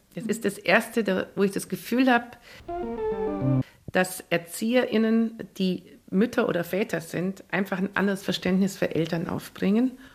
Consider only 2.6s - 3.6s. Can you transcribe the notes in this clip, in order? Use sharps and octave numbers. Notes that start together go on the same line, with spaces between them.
F4
A#3
A4
G3
D4
C3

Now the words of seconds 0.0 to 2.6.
Das ist das Erste, wo ich das Gefühl habe,